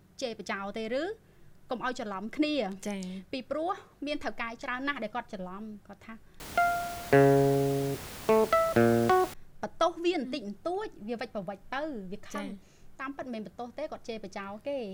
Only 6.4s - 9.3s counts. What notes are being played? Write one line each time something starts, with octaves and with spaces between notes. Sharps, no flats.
F5
C#3
A3
E5
A#2
F#4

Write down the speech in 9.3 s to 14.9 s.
បន្ទោសវាបន្តិចបន្តួចវាវិចប្រវិចទៅវាខឹងតាមពិតមិនមែនបន្ទោសទេគាត់ជេរបចោគេ